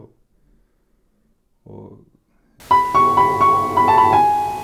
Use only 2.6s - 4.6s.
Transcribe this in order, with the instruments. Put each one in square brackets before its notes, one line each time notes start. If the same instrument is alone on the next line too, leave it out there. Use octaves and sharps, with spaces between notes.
[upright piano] B5
C#6
B5
C#6
B5
A5
B5
G#5